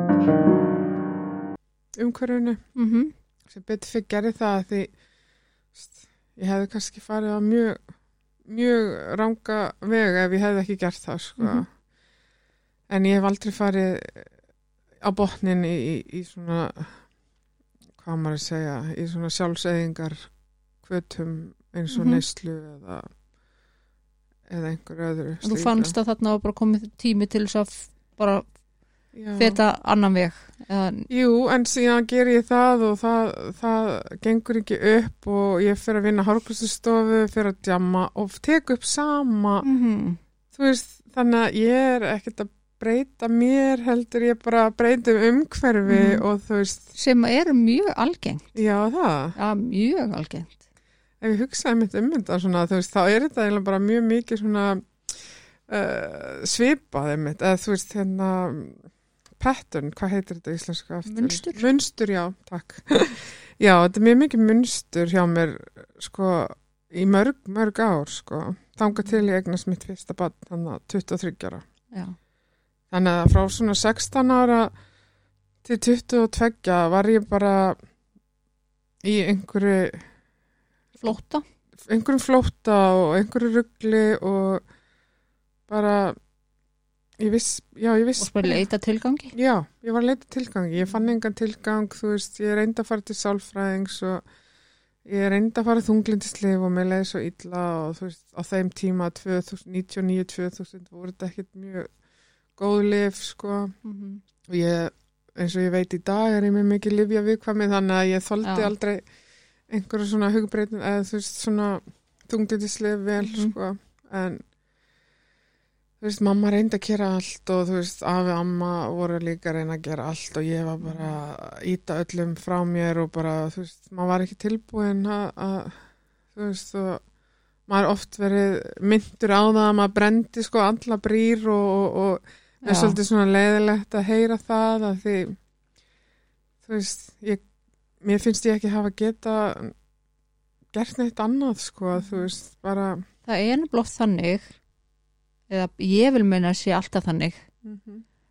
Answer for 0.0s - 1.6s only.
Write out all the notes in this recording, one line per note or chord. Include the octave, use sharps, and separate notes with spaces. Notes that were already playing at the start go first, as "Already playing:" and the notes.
Already playing: F3
G2
D#3
F#3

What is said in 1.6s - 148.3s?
umhverfinu Mm sem betur fyrir gerði það því veist, ég hefði kannski farið á mjög mjög ranga veg ef ég hefði ekki gert það sko. Mhm. en ég hef aldrei farið á botnin í, í, í svona hvað maður að segja í svona sjálfseðingar kvötum eins og Mhm. neyslu eða eða einhver öðru Þú fannst að þarna var bara komið tími til þess að bara Já. feta annan veg. Eða, Jú, en síðan ger ég það og það, það gengur ekki upp og ég fyrir að vinna hárkvæmstustofu, fyrir að djamma og tek upp sama, mm þú veist, þannig að ég er ekkert að breyta mér heldur ég bara að breyta um umhverfi Mhm. og þú veist, sem er mjög algengt. já það, Já, mjög algengt. ef ég hugsaði mitt um þetta svona, veist, þá er þetta eiginlega bara mjög mikið svona uh, svipað einmitt, eða þú veist, hérna pattern, hvað heitir þetta í íslensku aftur? Munstur. Munstur, já, takk. já, þetta er mjög mikið munstur hjá mér, sko, í mörg, mörg ár, sko. Þanga til ég eignast mitt fyrsta bann, þannig að 23 ára. Já. Þannig að frá svona 16 ára til 22 var ég bara í einhverju flóta einhverjum flótta og einhverju ruggli og bara ég viss, já ég viss. Og spara leita tilgangi? Já, ég var leita tilgangi, ég fann engan tilgang, þú veist, ég reyndi að fara til sálfræðings og ég reyndi að fara þunglindislif og mér leiði svo illa og þú veist, á þeim tíma 99-2000 voru þetta ekkert mjög góð lif, sko, mm -hmm. og ég, eins og ég veit í dag er ég með mikið lifja viðkvæmi þannig að ég þoldi Já. aldrei einhverju svona hugbreytin, eða þú veist, svona þunglindislif vel, Mhm. sko, en þú veist, mamma reyndi að gera allt og þú veist, afi og amma voru líka reyna að gera allt og ég var bara að íta öllum frá mér og bara, þú veist, maður var ekki tilbúin að, að þú veist, og maður oft verið myndur á það að maður brendi sko alla brýr og, og, og mér er svolítið svona leiðilegt að heyra það að því þú veist, ég, mér finnst ég ekki hafa geta gert neitt annað sko, þú veist, bara það er oft þannig eða ég vil meina að sé alltaf þannig mm -hmm,